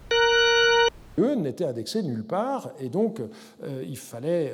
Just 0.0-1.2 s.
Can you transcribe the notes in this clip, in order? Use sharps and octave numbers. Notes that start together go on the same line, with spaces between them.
A#4 F#6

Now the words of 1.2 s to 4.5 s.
eux, n'étaient indexés nulle part. Donc, euh, il fallait